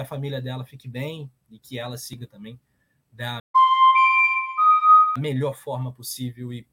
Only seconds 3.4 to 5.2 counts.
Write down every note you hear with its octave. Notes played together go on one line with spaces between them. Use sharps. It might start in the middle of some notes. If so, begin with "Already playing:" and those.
C6
D7
D#6